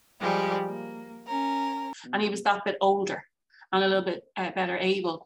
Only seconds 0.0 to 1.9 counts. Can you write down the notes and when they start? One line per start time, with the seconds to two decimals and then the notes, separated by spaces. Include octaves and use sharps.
0.21 F3 G3 G#3 G4
0.67 A#3
1.28 C#4 A#4